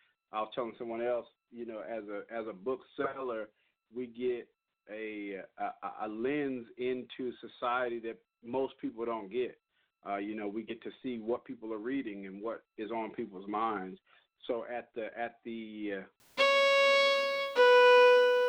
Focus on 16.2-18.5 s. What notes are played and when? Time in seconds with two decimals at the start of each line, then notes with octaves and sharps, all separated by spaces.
16.38 C#5
17.55 B4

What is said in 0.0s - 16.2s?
I was telling someone else, you know, as a as a bookseller, we get a, a a lens into society that most people don't get. Uh, you know, we get to see what people are reading and what is on people's minds. So at the at the